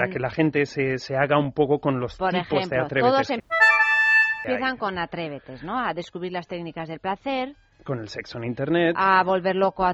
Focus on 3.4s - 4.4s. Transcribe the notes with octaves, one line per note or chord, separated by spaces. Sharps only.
E5
A5
D6
A5